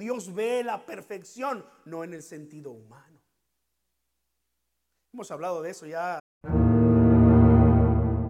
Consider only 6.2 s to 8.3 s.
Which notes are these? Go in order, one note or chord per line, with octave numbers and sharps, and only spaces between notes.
D#2 A2